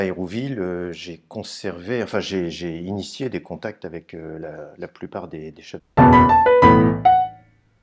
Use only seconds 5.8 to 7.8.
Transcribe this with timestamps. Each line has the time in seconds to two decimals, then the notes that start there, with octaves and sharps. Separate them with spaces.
5.97 F#1 E2 B2 B3 A5
6.13 B5
6.29 A5
6.46 B4
6.62 B1 A2 E3 B3 B5
7.05 F#5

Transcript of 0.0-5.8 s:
Hérouville, euh, j'ai conservé, enfin j'ai initié des contacts avec euh, la, plupart des, chefs